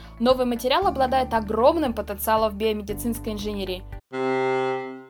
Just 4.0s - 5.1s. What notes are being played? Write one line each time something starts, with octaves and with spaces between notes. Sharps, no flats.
C3